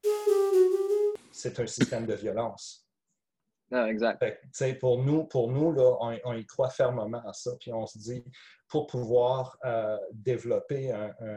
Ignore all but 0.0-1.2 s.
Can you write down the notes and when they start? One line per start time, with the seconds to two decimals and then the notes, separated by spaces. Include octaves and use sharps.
0.04 G#4
0.28 G4
0.53 F#4
0.71 G4
0.89 G#4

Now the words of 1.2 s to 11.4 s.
c'est un système de violence. Ah, exact. Fait, pour nous, pour nous là, on, y croit fermement à ça. Puis on se dit, pour pouvoir euh, développer un,